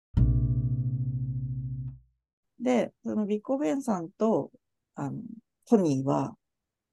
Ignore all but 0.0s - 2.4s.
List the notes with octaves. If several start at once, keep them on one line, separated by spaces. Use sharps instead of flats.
A#1 C3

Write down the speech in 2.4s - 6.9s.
で、そのビッコベンさんと、あの、トニーは、